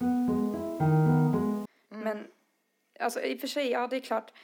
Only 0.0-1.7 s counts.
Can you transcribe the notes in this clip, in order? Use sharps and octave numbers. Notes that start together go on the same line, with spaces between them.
B3
G#3
E4
D#3
B3
G#3